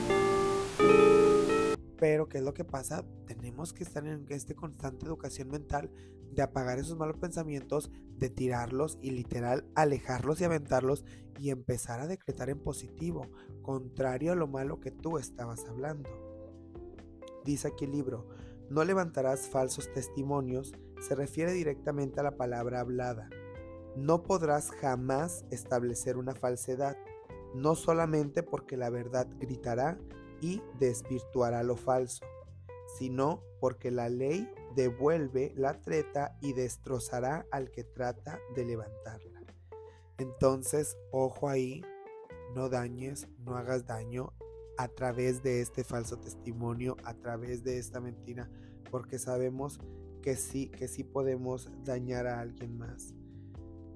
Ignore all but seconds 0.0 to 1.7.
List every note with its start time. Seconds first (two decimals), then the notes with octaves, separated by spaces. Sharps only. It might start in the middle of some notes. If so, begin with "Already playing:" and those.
Already playing: A#2 F3 A3 D4
0.10 G4
0.80 C#3 E3 G3 G#4
0.89 A4
1.00 G#4
1.49 A4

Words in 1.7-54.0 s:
Pero ¿qué es lo que pasa? Tenemos que estar en esta constante educación mental de apagar esos malos pensamientos, de tirarlos y literal alejarlos y aventarlos y empezar a decretar en positivo, contrario a lo malo que tú estabas hablando. Dice aquí el libro, no levantarás falsos testimonios, se refiere directamente a la palabra hablada. No podrás jamás establecer una falsedad, no solamente porque la verdad gritará, y desvirtuará lo falso, sino porque la ley devuelve la treta y destrozará al que trata de levantarla. Entonces, ojo ahí, no dañes, no hagas daño a través de este falso testimonio, a través de esta mentira, porque sabemos que sí, que sí podemos dañar a alguien más.